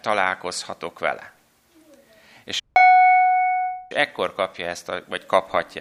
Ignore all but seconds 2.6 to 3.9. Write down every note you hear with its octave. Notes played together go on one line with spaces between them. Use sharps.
F#5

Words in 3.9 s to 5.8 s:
ekkor kapja ezt a, vagy kaphatja